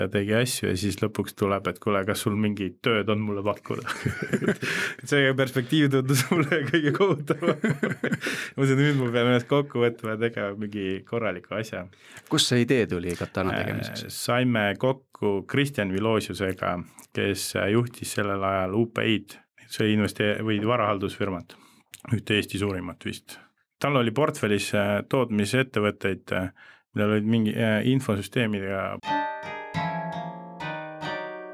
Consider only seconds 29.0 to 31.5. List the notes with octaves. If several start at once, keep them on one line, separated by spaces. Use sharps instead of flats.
D4 G4 D#5 A5
G#4 A#4
E3 F3 C#4 E4 C#5
A#3
D#3 D#4 B4 D5
F#3 D#4 G4 D5